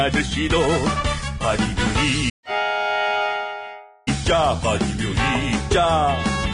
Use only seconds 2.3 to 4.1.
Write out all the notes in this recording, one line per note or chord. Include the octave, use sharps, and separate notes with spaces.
G#4 D#5 F5 F#5 A#5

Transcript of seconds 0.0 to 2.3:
아저씨도 바디뷰